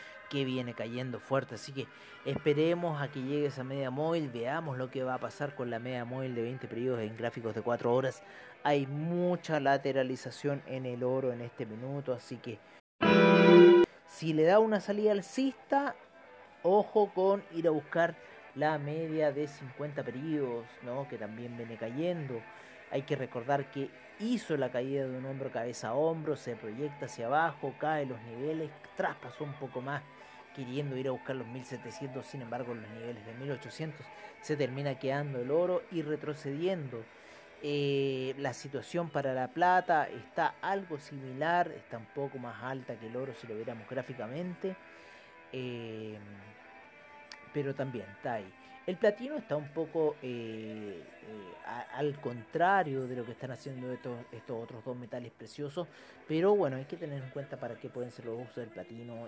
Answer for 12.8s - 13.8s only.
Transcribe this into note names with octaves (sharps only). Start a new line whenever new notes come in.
F3 G3 G#3 E4 B4
F4